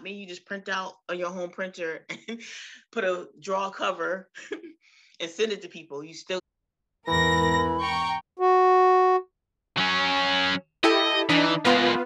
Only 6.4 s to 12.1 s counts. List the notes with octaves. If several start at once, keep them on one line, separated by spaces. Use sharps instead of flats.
E2 G#2 E3 A#4 B5 A#6
G5 A#5 C#6
F#4
F#3 C#4
E4 G4 A4 D#5
E3 D4 D#4
G#3 A#3 B3 F4 B4